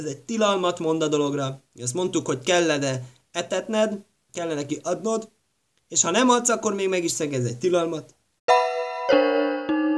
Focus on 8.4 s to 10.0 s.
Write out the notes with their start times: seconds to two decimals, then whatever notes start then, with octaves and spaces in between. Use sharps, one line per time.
8.48 B4 E5 F#5 B5
9.09 D4 A#4 C5 C#5
9.69 D#4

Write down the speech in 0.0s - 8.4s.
egy tilalmat mond a dologra. Azt mondtuk, hogy kellene etetned, kellene neki adnod, és ha nem adsz, akkor még meg is szegez egy tilalmat.